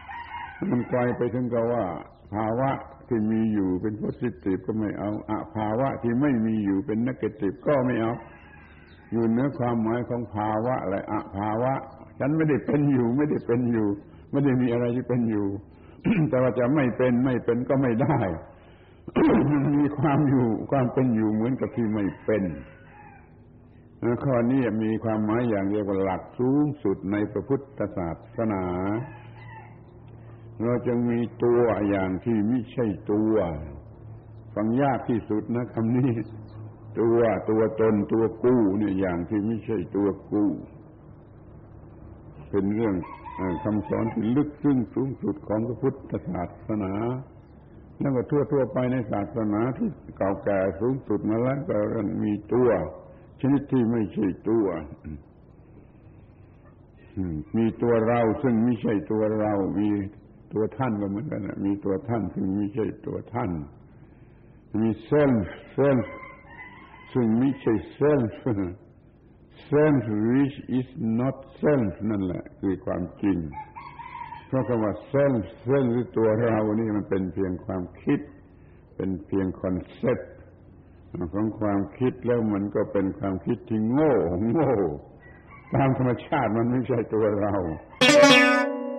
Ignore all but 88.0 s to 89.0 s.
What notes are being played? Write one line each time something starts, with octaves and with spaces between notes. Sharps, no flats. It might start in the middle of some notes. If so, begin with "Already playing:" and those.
B3
D4
B2
C#4
B3